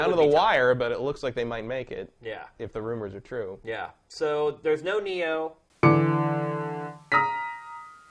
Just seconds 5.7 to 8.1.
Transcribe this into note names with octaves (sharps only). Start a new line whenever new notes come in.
D3 E3 D6 C#7
A#5 D#6 F6 A#6 B6